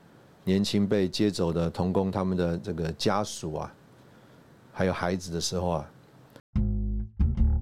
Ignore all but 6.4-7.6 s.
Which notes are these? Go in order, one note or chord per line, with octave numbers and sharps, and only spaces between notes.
G#1
F1 D#2
D1 D2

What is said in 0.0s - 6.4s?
年轻被接走的童工他们的这个家属啊，还有孩子的时候啊，